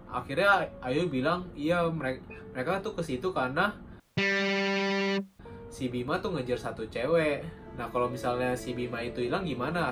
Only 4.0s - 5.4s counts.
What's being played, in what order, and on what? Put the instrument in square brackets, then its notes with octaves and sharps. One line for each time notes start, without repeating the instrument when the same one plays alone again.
[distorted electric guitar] G3